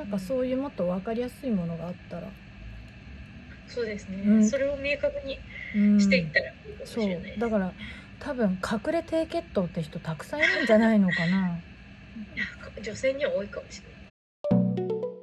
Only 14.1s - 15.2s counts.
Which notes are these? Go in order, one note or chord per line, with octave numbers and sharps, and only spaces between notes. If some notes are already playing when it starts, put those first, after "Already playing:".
D5
B2 F#3 A3 B3 B4
F#4
A4
B4